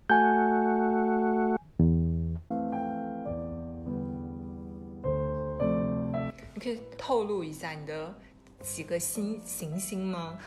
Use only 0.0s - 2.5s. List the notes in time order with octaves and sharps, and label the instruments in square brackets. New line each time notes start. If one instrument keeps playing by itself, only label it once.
[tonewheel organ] A3 F#4 [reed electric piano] G#5 G6
[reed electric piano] E2